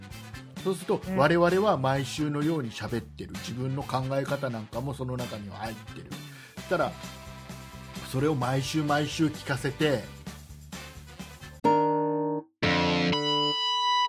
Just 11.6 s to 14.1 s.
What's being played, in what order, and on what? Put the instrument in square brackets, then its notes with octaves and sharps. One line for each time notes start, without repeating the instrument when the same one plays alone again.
[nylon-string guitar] D#3 D4 A#4
[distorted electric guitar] F2 [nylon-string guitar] D3
[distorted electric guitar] B5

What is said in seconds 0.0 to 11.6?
そうすると、うん。我々は毎週のように喋ってる。自分の考え方なんかもその中には入ってる。そしたらそれを毎週毎週聞かせて